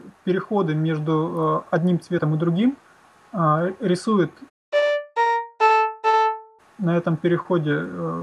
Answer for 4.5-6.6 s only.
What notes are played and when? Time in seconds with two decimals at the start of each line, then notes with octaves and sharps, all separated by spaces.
4.73 D5
5.17 A#4
5.61 A4
6.05 A4